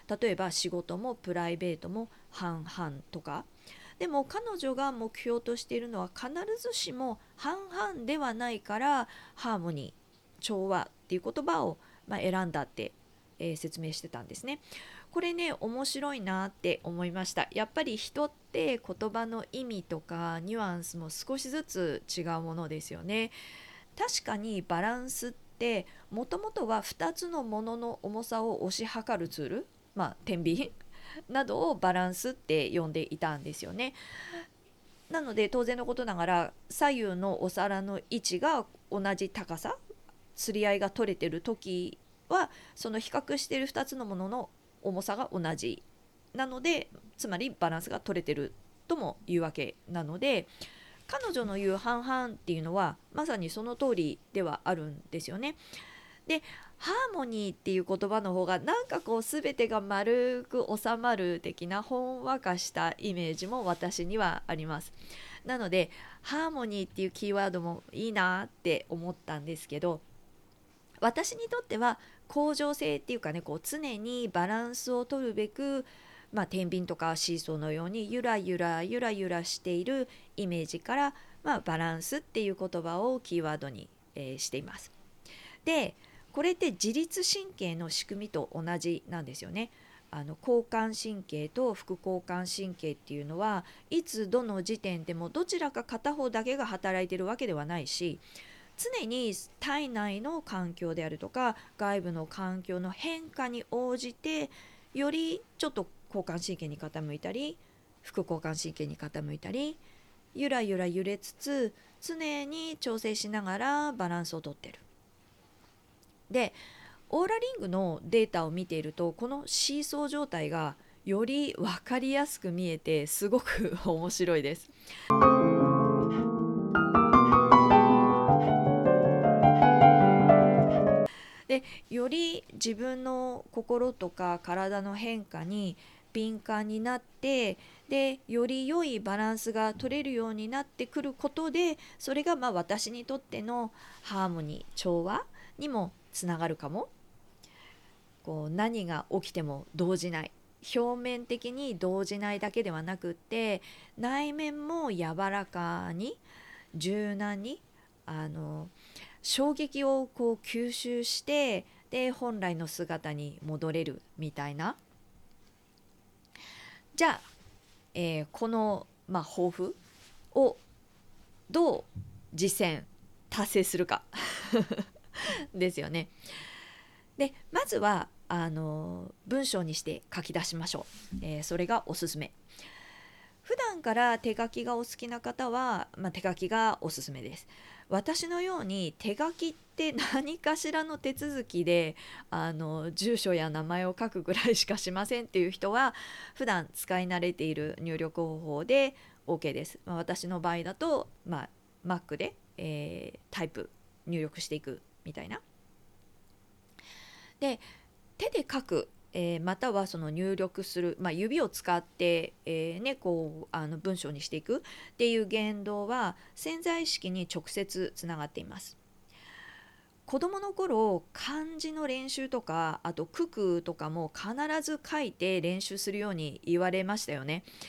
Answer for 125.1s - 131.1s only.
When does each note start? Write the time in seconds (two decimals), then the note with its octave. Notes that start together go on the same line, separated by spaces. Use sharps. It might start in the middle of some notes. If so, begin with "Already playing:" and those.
Already playing: C#3 A3 C6 D6
125.21 C4 C#6 D#6
125.41 E3
125.60 C#3
125.79 A3
125.99 E3
126.18 A#3
126.37 E3
126.56 G3
126.74 E3 D#6 F6
126.94 A#3 D6 E6
127.13 B2 C6 D6
127.32 B3 C#6 D#6
127.51 B2 B5 C#6
127.70 G#3 G5 A5
127.90 B2
128.09 B3
128.28 D3 F5 G5
128.47 A3 E5 F#5
128.66 D3 C#5
128.85 F#3 C5 D5
129.05 D3 C#5
129.23 A3 D#5 F5
129.43 D3 F5 G5
129.62 B3 F#5 G#5
129.81 D3 F5 G5
130.00 G3
130.20 D3
130.29 D5 E5
130.39 B3
130.58 D3 E5
130.67 D#5
130.75 G#3 D5 E5
130.87 C#5 D#5